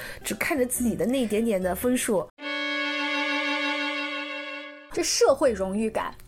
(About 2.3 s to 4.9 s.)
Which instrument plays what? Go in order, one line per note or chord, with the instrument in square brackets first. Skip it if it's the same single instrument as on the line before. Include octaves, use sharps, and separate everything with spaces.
[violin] D4 C#5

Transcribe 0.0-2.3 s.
只看着自己的那一点点的分数。